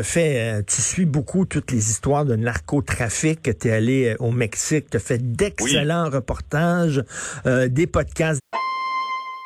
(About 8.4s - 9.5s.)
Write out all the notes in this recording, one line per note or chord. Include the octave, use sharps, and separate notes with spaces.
C6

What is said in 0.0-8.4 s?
fait, euh, tu suis beaucoup toutes les histoires de narcotrafic. Tu es allé euh, au Mexique, tu fait d'excellents reportages, euh, des podcasts,